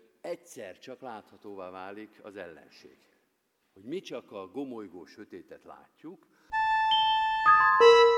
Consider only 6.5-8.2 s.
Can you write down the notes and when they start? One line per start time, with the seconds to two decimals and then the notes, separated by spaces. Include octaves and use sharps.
6.53 A5
6.91 G7
7.46 D#6 G#6
7.60 C6
7.80 A#4 B5 E6